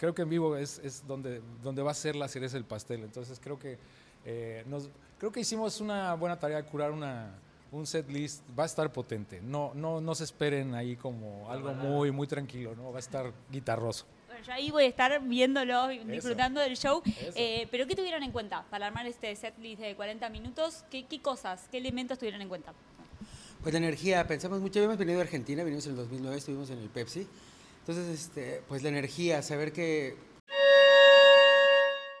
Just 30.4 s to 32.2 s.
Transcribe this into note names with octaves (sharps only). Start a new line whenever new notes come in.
C#5 A#5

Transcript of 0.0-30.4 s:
Creo que en vivo es, es donde, donde va a ser la cereza del pastel. Entonces creo que, eh, nos, creo que hicimos una buena tarea de curar una, un set list. Va a estar potente. No, no, no se esperen ahí como algo muy, muy tranquilo. ¿no? Va a estar guitarroso. Bueno, yo ahí voy a estar viéndolo, disfrutando del show. Eso. Eh, pero ¿qué tuvieron en cuenta para armar este setlist de 40 minutos? ¿Qué, qué cosas, qué elementos tuvieron en cuenta? Pues la energía, pensamos mucho, habíamos venido a Argentina, vinimos en el 2009, estuvimos en el Pepsi. Entonces, este, pues la energía, saber que